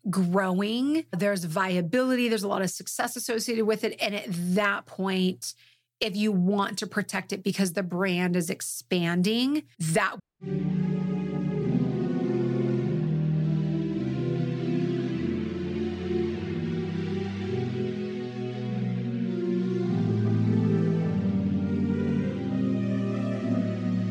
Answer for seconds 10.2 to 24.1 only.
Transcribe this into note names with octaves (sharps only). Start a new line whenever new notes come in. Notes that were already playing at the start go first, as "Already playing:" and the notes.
D#2 D3 F#3 G4
G#4
C3 F3 G#3 B3 G4
F#4
F4
D#2 D#3 G3
E4
C3 E3 G3 B3 F4
E4
F4
F2 D3 F#3 A3 E4
F4
F#4
G2 E3 G3 A#3 E4
F#4
G4
B2 G#3 B3 F#4
F#4
B2 F#3 A#3
F4
F#4
A2 E3 G#3 B3 G4
A4
F#2 D3 G3 A#3
A#4
B4
A#2 G3 C4 C5
D#5
D5
E5
A2 F#3 B3 D#5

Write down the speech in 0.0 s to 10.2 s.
growing, there's viability, there's a lot of success associated with it. And at that point, if you want to protect it because the brand is expanding, that